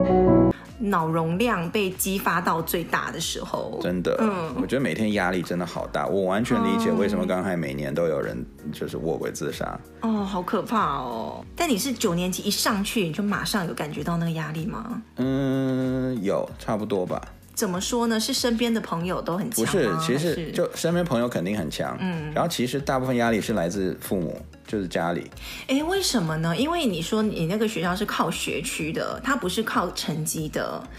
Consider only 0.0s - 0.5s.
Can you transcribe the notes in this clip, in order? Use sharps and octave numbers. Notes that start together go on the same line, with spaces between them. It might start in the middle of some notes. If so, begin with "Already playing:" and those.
Already playing: B1 C#5
F#4
B2 F#3 E4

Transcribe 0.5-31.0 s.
脑容量被激发到最大的时候，真的，嗯，我觉得每天压力真的好大，我完全理解为什么刚才每年都有人就是卧轨自杀。哦，好可怕哦！但你是九年级一上去你就马上有感觉到那个压力吗？嗯，有，差不多吧。怎么说呢？是身边的朋友都很强吗？不是，其实就身边朋友肯定很强，嗯，然后其实大部分压力是来自父母。就是家里，哎，为什么呢？因为你说你那个学校是靠学区的，它不是靠成绩的，